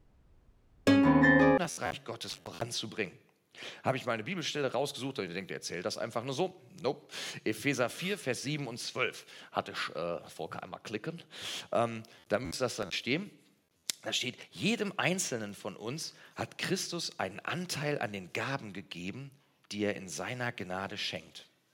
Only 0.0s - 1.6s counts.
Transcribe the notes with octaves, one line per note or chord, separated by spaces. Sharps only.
C#4 G#4
D#2 B3 C4
C5 A6 A#6
G#4 D5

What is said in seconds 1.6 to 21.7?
das Reich Gottes voranzubringen. Habe ich mal eine Bibelstelle rausgesucht und ihr denkt, er erzählt das einfach nur so? Nope. Epheser 4, Vers 7 und 12. Hatte ich, äh, Volker einmal klicken. Ähm, da müsste das dann stehen. Da steht, jedem Einzelnen von uns hat Christus einen Anteil an den Gaben gegeben, die er in seiner Gnade schenkt.